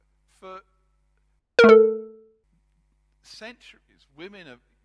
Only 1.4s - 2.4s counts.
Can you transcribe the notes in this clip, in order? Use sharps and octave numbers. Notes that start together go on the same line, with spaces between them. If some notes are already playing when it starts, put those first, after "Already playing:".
A#4
A3
A4